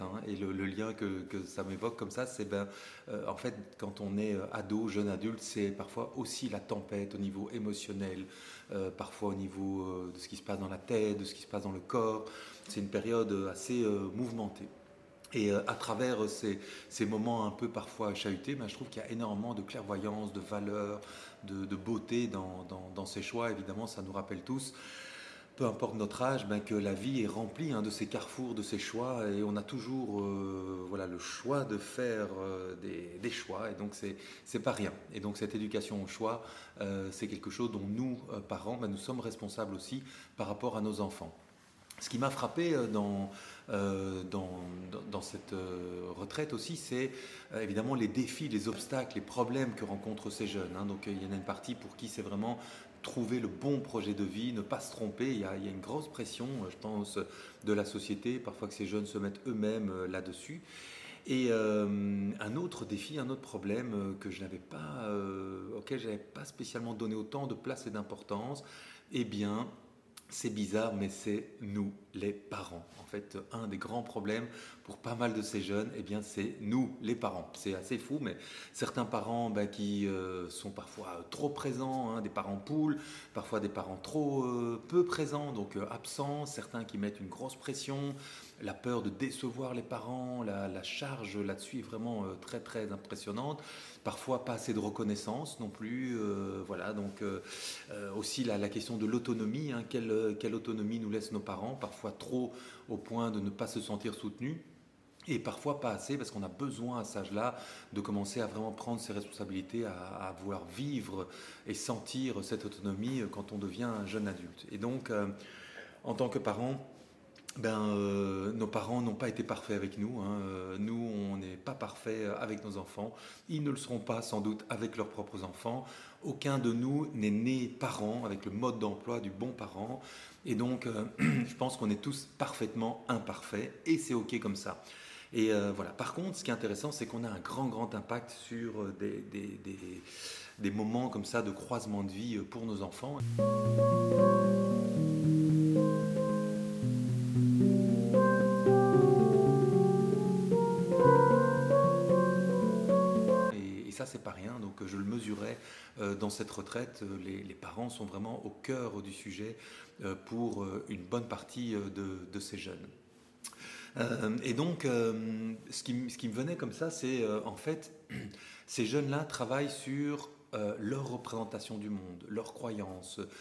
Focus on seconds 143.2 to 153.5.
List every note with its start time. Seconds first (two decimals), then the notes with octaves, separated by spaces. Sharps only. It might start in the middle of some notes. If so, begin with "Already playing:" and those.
Already playing: A#2
143.39 G#3 C#5
143.65 A#2
143.78 C#5
143.92 F3
144.12 C5
144.18 G3 C#5
144.44 G3
144.71 A#3
144.97 D#3
145.24 D#3
145.49 D#3
145.76 G#3 C5
146.03 G#3
146.16 C5
146.29 G#3
146.56 G#3
146.83 B2
147.09 B2
147.35 B2
147.61 G3
147.88 A#3
148.14 G3 C5
148.40 G3 C5
148.66 B2 G4
148.93 C#3 F#4
149.01 G4
149.09 F#4
149.19 A3
149.33 G4
149.46 C#3
149.62 F#4
149.72 F#3 G4
149.99 A3
150.12 G#4
150.26 F#3
150.51 F3 A#4
150.78 F3
150.91 C5
151.00 B4
151.04 C#3 A#4
151.15 B4
151.30 A#3 C5
151.57 C#3
151.70 C#5
151.84 F3
152.09 F#3 C5
152.36 F#3
152.49 B4
152.62 A3
152.89 F#3 C#5
153.16 A3
153.28 C5